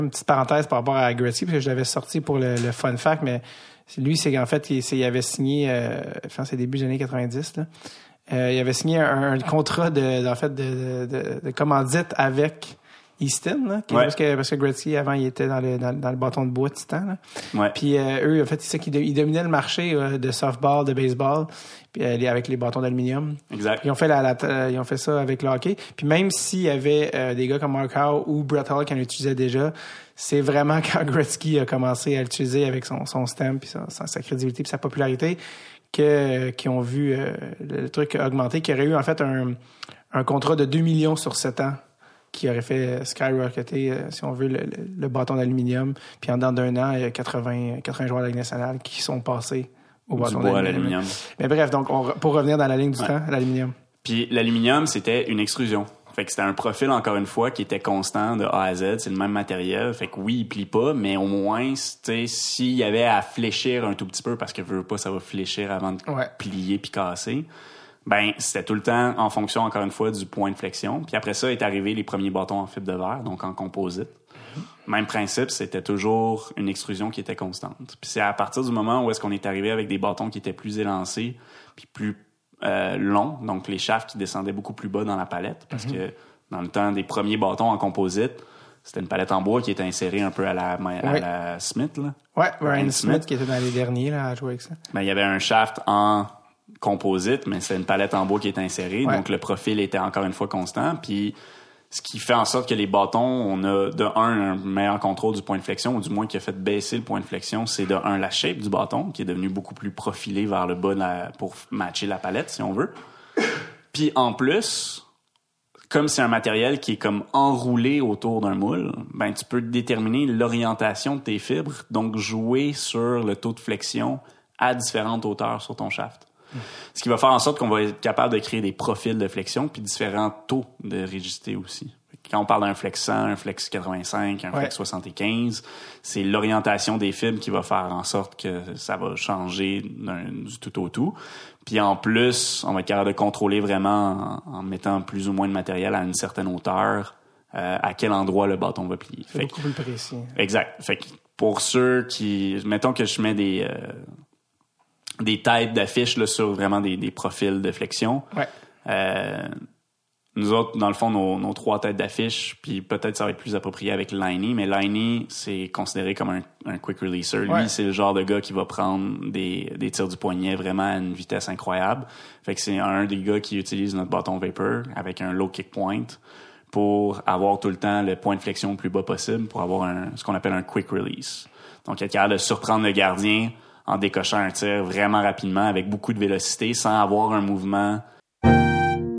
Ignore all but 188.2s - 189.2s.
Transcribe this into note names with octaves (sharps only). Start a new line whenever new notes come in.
F2 C3 D#3 A#3 F4 G5